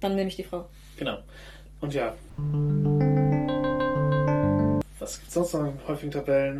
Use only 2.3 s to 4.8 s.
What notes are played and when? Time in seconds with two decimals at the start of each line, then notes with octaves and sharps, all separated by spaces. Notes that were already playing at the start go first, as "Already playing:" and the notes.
2.38 D3
2.54 D3
2.70 G3
2.85 D3
3.01 C4
3.17 C4
3.32 D4
3.49 C5
3.64 C5
3.80 C5
3.96 D3
4.12 C5
4.28 D4
4.43 G2
4.59 A3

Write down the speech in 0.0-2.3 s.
Dann nehme ich die Frau. Genau. Und ja,